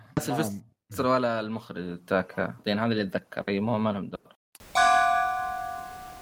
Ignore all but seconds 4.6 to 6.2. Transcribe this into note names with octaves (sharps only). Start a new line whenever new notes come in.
F5 F#5 C6 D6 F#6 G#6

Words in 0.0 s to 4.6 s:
سلفستر نعم. ولا المخرج تايكا يعني هذا اللي أتذكر. إي مو ما لهم دور.